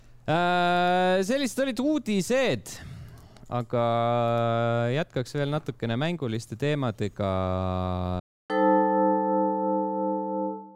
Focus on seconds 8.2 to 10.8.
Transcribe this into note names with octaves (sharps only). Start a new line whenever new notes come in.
G3 D#4 A4 C5 A5 E6